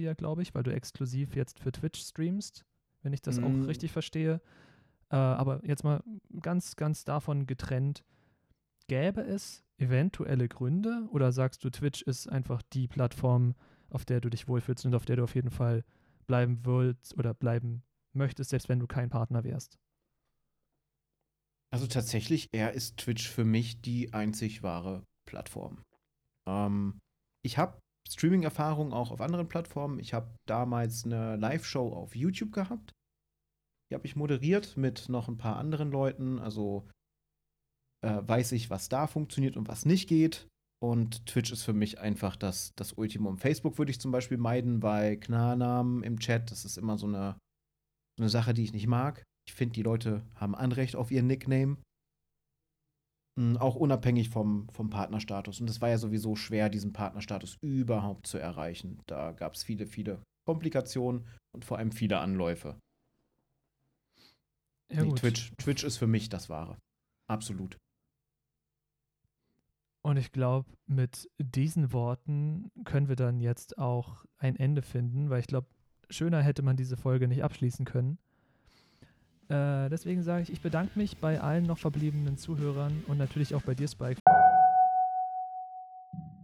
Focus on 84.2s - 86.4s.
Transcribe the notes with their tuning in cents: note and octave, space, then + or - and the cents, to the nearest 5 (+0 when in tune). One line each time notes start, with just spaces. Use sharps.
F#5 +10